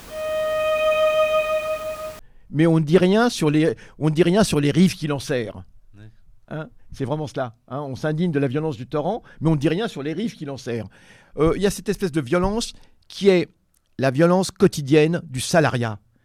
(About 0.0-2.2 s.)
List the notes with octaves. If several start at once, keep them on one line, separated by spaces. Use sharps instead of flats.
D#5 D#6